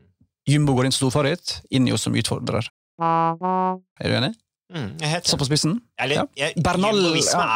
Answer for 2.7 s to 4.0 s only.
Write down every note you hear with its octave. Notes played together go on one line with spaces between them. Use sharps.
E3
F#3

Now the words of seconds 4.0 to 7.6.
Er du enig? Mm, jeg Så på spissen? Eller, Ja. jeg, Bernal, ja.